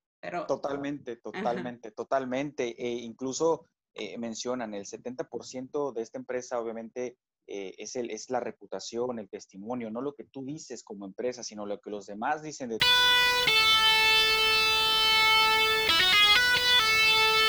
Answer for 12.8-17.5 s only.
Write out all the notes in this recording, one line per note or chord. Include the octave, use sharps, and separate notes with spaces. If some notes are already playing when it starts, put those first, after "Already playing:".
B4
A4
E4
F#4
G#4
B4
B4
A4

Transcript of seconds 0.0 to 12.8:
Totalmente, totalmente, totalmente. E incluso eh, mencionan el 70% de esta empresa, obviamente, eh, es, el, es la reputación, el testimonio, no lo que tú dices como empresa, sino lo que los demás dicen de